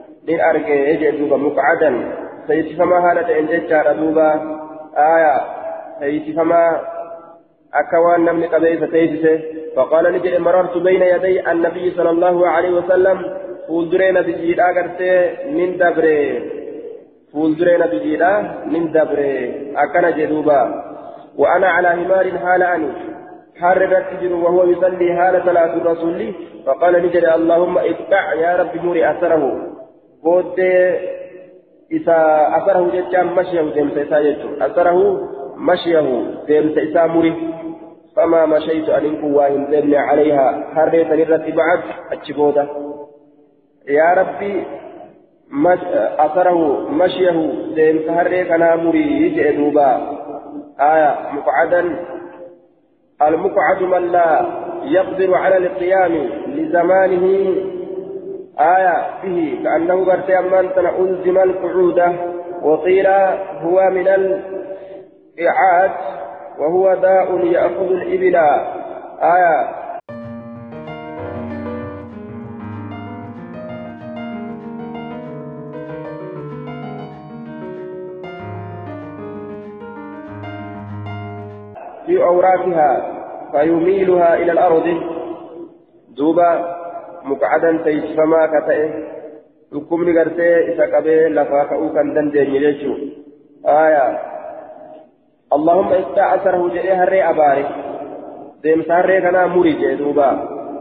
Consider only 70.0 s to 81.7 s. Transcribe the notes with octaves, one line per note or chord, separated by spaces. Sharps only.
A#2 D5
A#2
A#2
A#2
D#3 D#5
D#3 F5
D#4
A#4
F#2 B4
D5
A#2 D#5
D4 D5
D4 B4
A#2
A#2
G#3
A#2
A#2
G#2
D4
G#2 F5
B3
A#2
F3
F3 D#5
A#2 F5
D#4 F5
A#2 D#5
A#2 F5
G#3
D#3
A#3
D#3 F#5
D#3 F5
B3 D#5
D3
B3
D3
D#4 B4
D#3 B4
D#3 D5
F#3
D3
B3
B3 F5
G#3 F#5
D#3 F#5
D#3
A#3
D#4
F#3
F#3
F#3
F#3
F3 F5
G#2
F3
F3
D4 D#5
D#3
G#3 G#4
G#3
G#3
G#3
G#3 A#4
D4
D#4
G#2
D#4 F5
G#3
G#2
G#2
G#2 F5
G#3
G#3